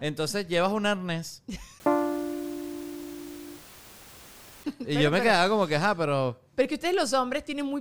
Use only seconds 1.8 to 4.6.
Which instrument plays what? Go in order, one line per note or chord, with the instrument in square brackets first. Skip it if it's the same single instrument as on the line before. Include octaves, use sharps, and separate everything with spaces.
[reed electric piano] D4 F4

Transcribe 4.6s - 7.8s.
Pero, yo me quedaba como que, ah, pero Pero que ustedes los hombres tienen muy